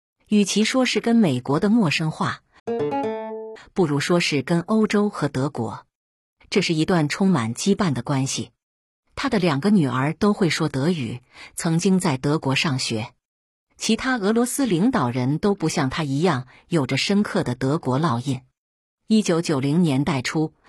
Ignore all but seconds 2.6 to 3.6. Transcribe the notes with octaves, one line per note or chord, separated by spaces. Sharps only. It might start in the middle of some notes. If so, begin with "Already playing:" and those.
A#3
D3
C#4
A3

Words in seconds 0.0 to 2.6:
与其说是跟美国的陌生化，